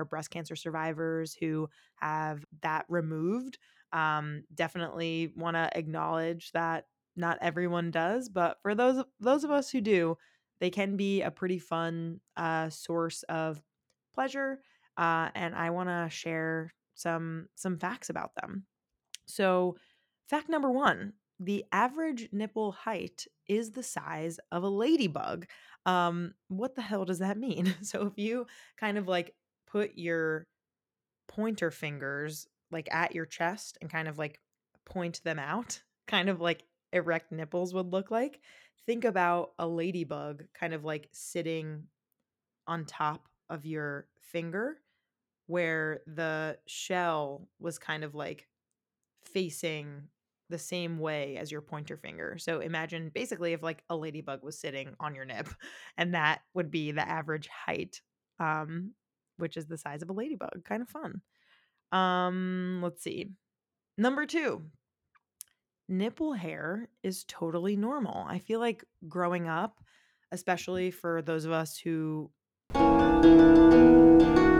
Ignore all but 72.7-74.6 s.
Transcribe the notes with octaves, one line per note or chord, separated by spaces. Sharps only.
E3 A#3 C#4
D4
E3 A#3 E4
D4
D4
E3 A#3 B3
E3 A#3 D4
F#4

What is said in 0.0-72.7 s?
breast cancer survivors who have that removed um, definitely want to acknowledge that not everyone does. But for those, those of us who do, they can be a pretty fun uh, source of pleasure uh, and I want to share some some facts about them. So, fact number one: the average nipple height is the size of a ladybug. Um, what the hell does that mean? So, if you kind of like put your pointer fingers like at your chest and kind of like point them out, kind of like erect nipples would look like, think about a ladybug kind of like sitting on top of your finger where the shell was kind of like facing the same way as your pointer finger. So imagine basically if like a ladybug was sitting on your nip and that would be the average height um which is the size of a ladybug. Kind of fun. Um let's see. Number 2. Nipple hair is totally normal. I feel like growing up, especially for those of us who